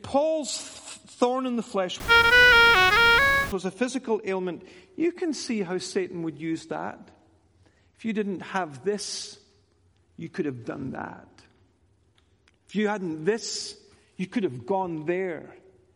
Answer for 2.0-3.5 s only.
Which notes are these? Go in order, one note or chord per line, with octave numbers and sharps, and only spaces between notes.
A#4
A#4
B4
A#4
F#4
G#4
A#4
C#5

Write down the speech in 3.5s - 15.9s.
was a physical ailment, you can see how Satan would use that. If you didn't have this, you could have done that. If you hadn't this, you could have gone there.